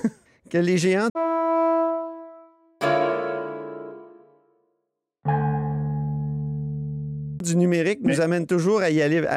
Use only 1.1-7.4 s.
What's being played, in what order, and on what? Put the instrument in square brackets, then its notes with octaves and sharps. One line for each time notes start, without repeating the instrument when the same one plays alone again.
[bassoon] E4
[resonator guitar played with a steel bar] D3 G#3 A#3 E4 F4 C#5
[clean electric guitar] D2 G#5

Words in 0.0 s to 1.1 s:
que les géants